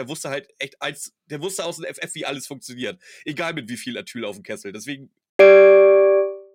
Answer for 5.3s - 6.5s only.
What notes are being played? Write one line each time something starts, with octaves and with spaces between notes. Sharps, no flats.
G4 D5 D7